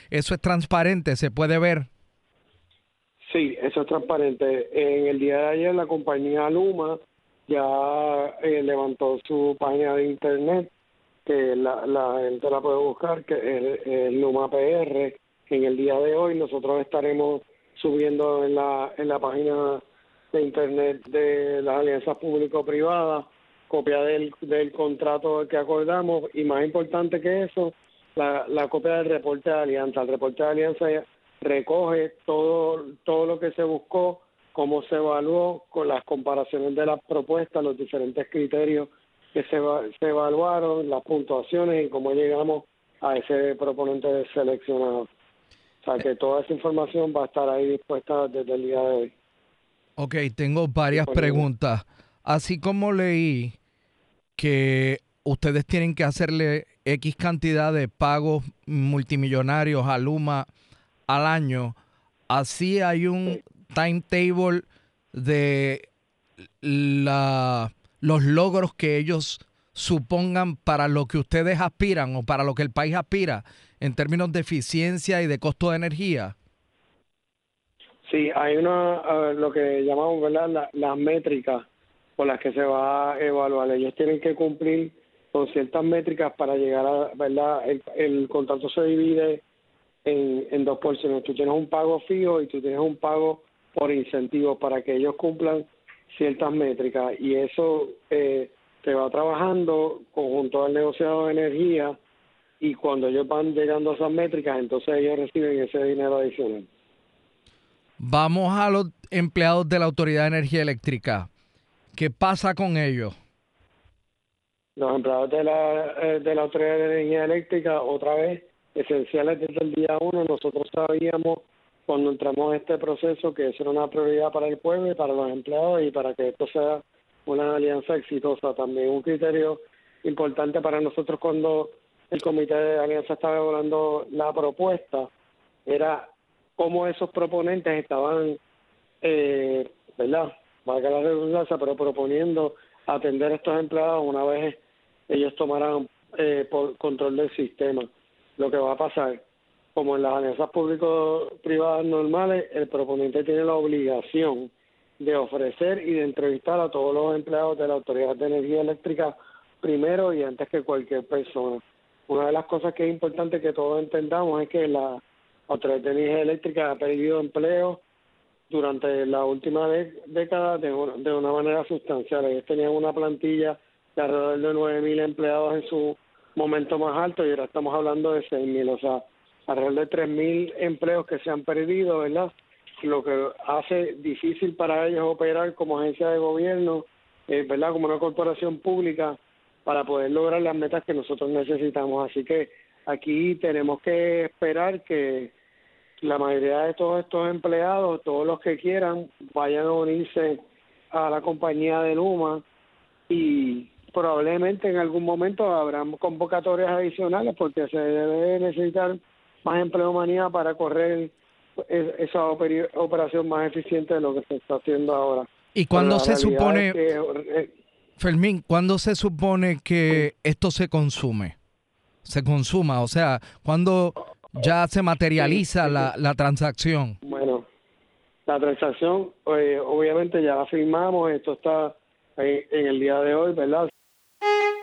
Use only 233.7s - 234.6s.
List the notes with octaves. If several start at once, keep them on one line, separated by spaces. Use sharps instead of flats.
G#4